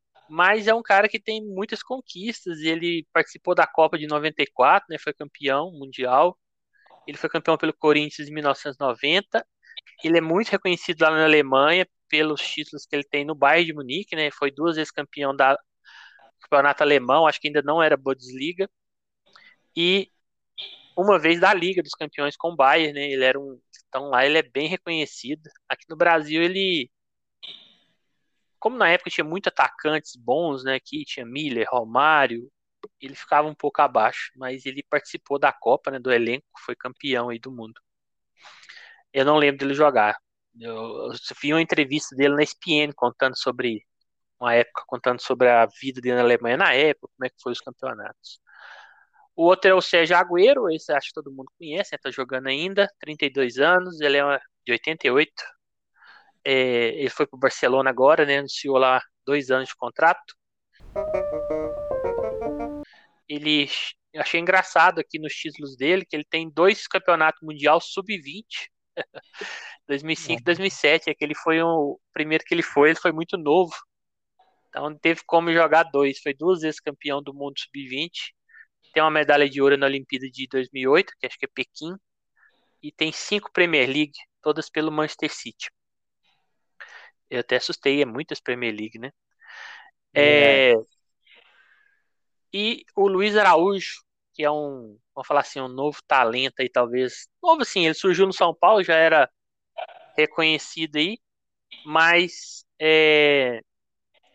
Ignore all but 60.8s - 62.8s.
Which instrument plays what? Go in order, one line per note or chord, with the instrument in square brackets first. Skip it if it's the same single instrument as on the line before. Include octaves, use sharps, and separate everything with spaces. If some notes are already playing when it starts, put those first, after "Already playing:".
[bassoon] G3 [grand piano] D#5
[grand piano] D#5
[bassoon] F#3 [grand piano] D5
[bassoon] D#3 [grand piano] D5
[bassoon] D#3 [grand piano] D#5
[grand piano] D5
D5
C5
[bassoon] F#3 [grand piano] A#4
[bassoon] A3 [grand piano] C5
[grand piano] A4
[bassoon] A#3
[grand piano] D4
[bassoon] A#3